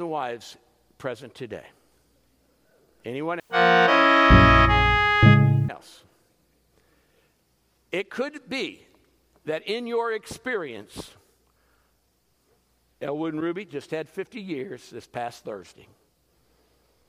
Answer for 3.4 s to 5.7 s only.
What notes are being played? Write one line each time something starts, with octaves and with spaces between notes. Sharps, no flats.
F3 A#3 F#5
C#4 E4 D#5
A#1 F#2 F#3
G#4
A2 C#3 G#3